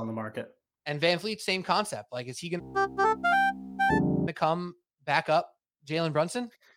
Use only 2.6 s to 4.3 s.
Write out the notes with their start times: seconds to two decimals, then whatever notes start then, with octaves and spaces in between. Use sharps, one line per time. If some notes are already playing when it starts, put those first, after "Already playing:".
Already playing: C2
2.76 G4
2.98 G4
3.04 A4
3.24 F5
3.32 G5
3.79 G5
3.89 F1 F2 D3 G3 A5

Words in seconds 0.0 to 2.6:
on the market. And VanVleet, same concept. Like, is he going